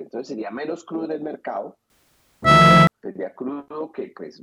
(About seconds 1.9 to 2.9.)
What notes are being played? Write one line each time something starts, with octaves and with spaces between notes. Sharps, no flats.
D2 D#3 F3 E5